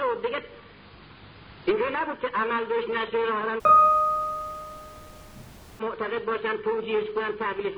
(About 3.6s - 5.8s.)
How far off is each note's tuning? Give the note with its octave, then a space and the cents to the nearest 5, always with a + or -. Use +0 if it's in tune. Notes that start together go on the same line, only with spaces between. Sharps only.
D#5 -25 D#6 +0